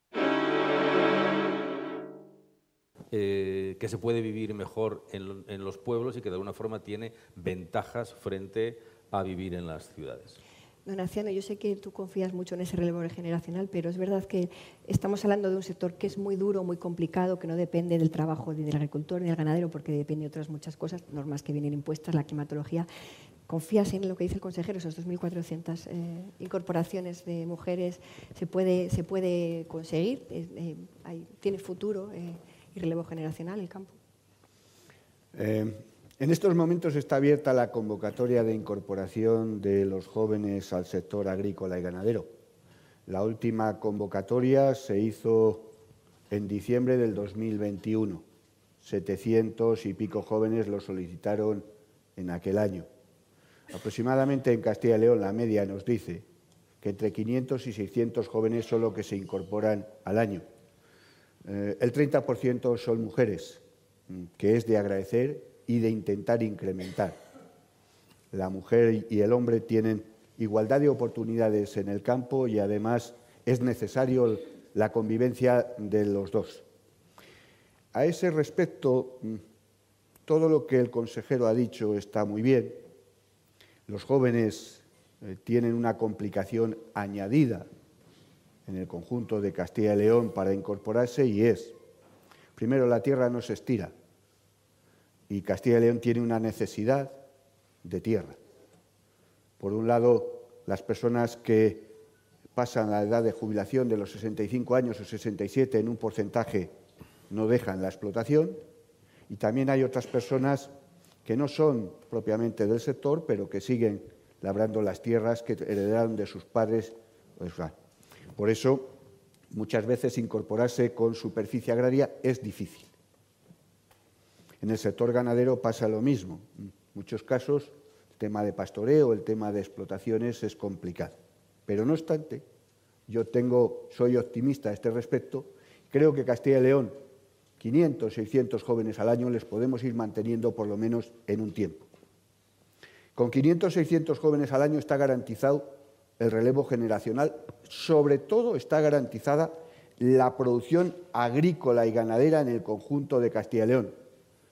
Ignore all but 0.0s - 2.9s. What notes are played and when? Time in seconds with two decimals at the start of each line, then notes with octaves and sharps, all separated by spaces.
0.15 D3 G3 C#4 D#4 E4 F#4